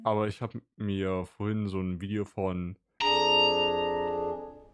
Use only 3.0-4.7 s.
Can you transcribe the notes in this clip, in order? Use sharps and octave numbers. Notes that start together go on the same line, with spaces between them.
F2 D4 G#4 A#5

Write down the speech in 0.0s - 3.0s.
Aber ich habe mir vorhin so ein Video von